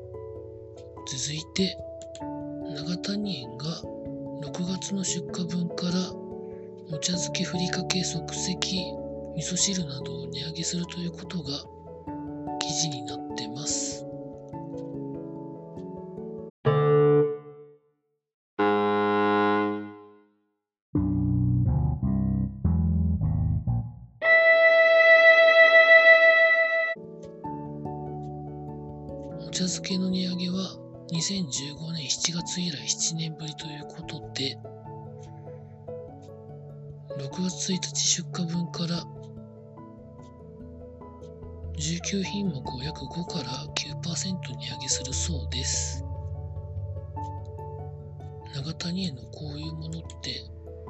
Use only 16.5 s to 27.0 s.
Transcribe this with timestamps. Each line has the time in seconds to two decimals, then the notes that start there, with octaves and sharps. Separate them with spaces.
16.65 D2 D3
18.59 G#2
20.95 B1 F#2 B2 D4
21.65 F#1 D2 B2 F3
22.02 C2 G2
22.64 E2 E3 F#3 G#3
23.21 G#1 D#2 B2
23.67 A#1
24.23 E5 B6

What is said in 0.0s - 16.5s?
続いて長谷園が 6月の出荷分から お茶漬けふりかけ即席味噌汁などを値上げするということが記事になってます。